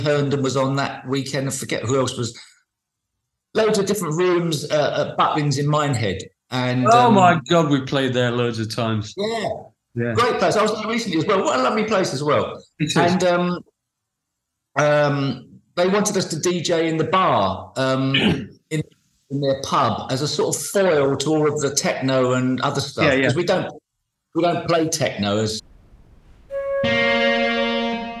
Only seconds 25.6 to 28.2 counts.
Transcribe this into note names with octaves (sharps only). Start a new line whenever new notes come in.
C#5
A#3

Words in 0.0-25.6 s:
Herndon was on that weekend. I forget who else was. Loads of different rooms uh, at Butlins in Minehead. And Oh um, my god, we played there loads of times. yeah, Yeah. great place. I was there recently as well. What a lovely place as well. And um, um, they wanted us to DJ in the bar um, in in their pub as a sort of foil to all of the techno and other stuff. Yeah, yeah. Because we don't we don't play techno as